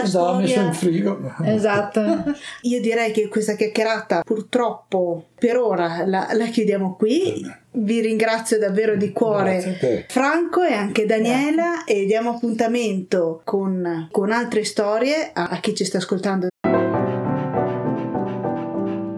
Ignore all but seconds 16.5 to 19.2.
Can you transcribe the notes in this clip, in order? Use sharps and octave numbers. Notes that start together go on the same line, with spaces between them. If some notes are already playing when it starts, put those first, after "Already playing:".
A2 F#3 C4 E5
C5
B2 G3 C4 D5
D3 F#3 C4
B2 F#3 B3 D4 E5
C3 E3 A3 C4
B2 G3 B3 D4
E3 B3 D4 G5
A2 G3 D4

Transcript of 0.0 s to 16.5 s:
Andava storia. messo in frigo. Esatto. Io direi che questa chiacchierata purtroppo per ora la, la chiudiamo qui. Vi ringrazio davvero di cuore Franco e anche Daniela e diamo appuntamento con, con altre storie a, a chi ci sta ascoltando